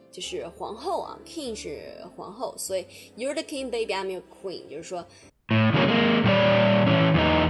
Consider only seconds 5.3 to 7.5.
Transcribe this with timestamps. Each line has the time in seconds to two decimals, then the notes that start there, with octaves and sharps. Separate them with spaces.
5.51 A2
5.74 C#3 F3 G3 A#3 C#4
5.88 G#3 A#3
6.24 A#2 G3 F#4 C#5 D5
6.87 E3 C#4
7.14 E2 E3 D#4